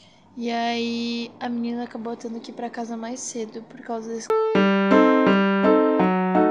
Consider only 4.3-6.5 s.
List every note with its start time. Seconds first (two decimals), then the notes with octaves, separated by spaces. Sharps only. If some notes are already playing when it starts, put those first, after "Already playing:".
Already playing: A4
4.55 G3
4.91 C4 D#4 A4
5.26 G3
5.63 C4 D#4 A4
5.99 F#3
6.35 A3 D#4 F#4 A4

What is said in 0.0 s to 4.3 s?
E aí a menina acabou tendo que ir pra casa mais cedo por causa desse